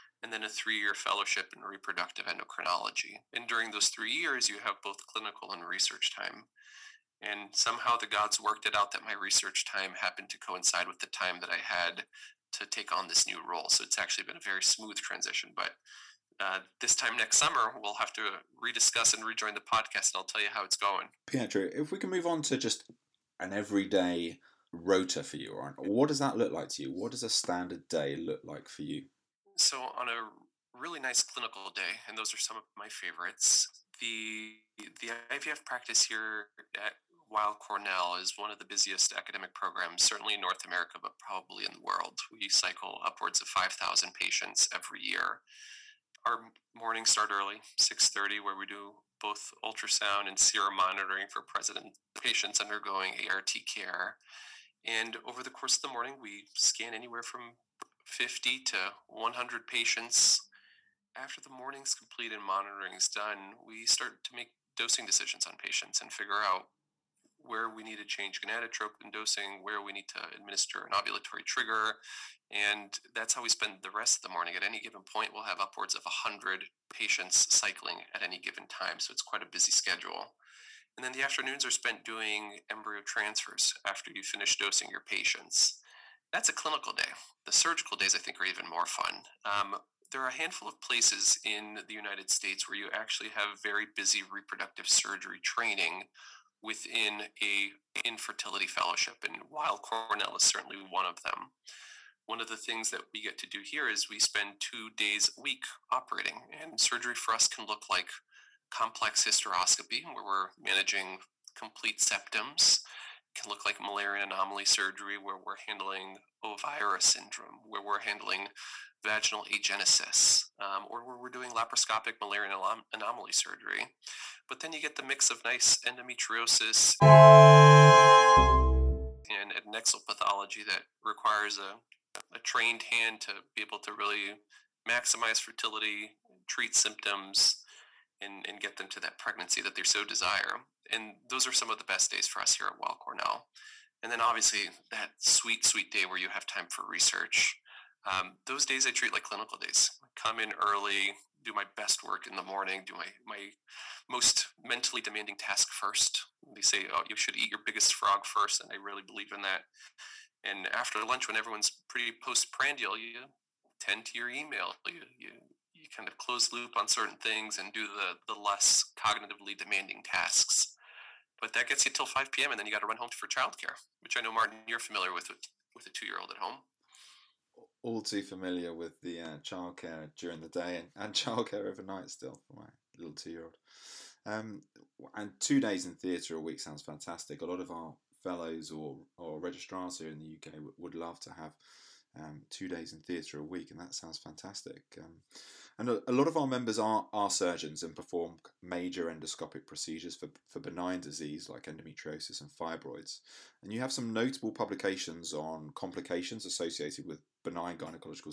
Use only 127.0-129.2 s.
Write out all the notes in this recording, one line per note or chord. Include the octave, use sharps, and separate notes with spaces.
D3 C4 A4 E5 G#5 C6
C2